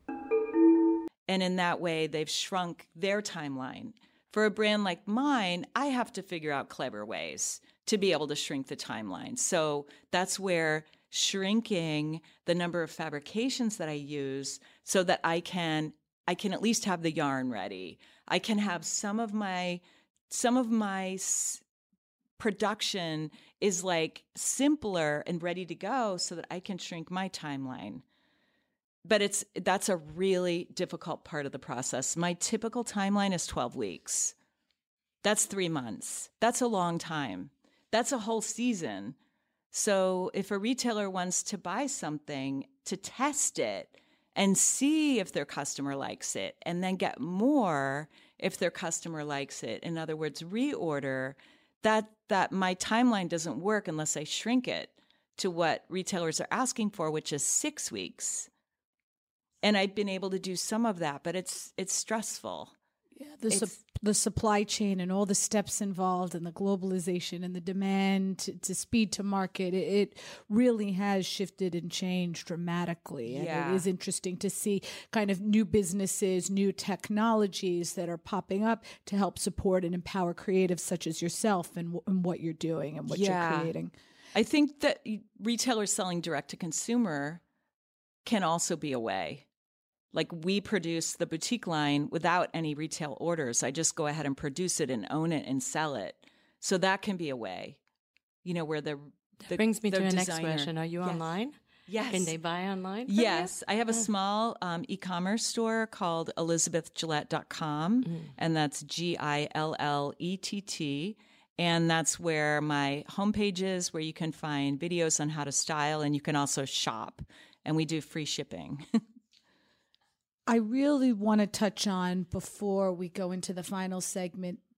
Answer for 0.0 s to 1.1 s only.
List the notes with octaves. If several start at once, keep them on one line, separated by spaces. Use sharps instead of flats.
D4
A4
E4
E4